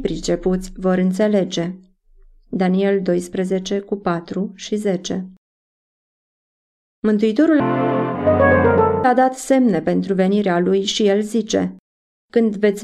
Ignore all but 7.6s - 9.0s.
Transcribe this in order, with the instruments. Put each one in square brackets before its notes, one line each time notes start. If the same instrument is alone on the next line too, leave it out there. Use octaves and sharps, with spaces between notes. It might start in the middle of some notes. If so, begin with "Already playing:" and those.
Already playing: [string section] C3 F3 A3 D4 F4
F#2 D3 F3 G#3 B3
[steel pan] D#5
C#5
C5
A#4
A4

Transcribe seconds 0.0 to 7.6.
pricepuți vor înțelege. Daniel 12 cu 4 și 10 Mântuitorul